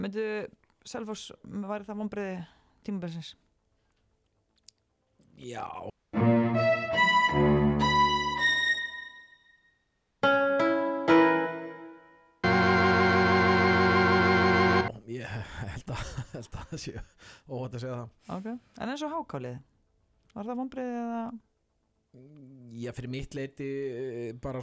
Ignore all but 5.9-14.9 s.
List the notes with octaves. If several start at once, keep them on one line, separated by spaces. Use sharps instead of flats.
A#2
E5
B5
D2
B5
A#6
C#4
E4
E3 E4 A#4 B4
F#2 A#2 F#3 F4 G5 C6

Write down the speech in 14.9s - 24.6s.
ég held að, held að það sé óvænt að segja það. Ok, en eins og hákálið Var það vonbreiði eða? Já, fyrir mitt leiti eh, bara